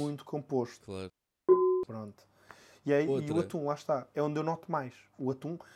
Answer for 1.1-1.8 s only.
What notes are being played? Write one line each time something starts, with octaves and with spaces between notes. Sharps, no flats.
F#4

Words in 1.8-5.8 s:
Pronto. E, aí, e o atum, lá está, é onde eu noto mais. O atum